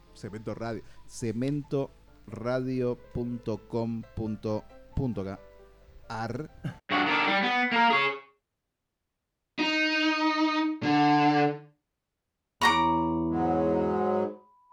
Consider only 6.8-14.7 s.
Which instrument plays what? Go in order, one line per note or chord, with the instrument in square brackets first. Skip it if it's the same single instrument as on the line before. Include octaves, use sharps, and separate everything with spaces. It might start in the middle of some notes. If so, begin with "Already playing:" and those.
[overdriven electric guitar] G2 F#4
D#3 D4
G3
B3
A#3 A#4
G#4 C#5
[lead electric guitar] D#4
D3
[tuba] E2 [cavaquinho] C#5 A#5 D6 [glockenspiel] B5
[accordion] G#2 F#3 G#3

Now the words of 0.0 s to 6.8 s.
Cemento Radio, cementoradio.com.ar